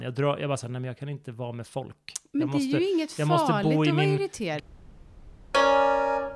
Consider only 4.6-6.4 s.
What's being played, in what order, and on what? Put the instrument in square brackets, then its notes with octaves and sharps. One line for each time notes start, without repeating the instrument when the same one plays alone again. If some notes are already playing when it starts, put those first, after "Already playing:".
[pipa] C#4 [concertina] A#4 D5 G#5